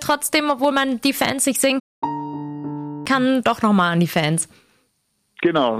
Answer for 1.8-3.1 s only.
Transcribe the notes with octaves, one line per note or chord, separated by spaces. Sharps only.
D3 A#5
D3
D3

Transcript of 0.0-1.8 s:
trotzdem, obwohl man die Fans nicht sehen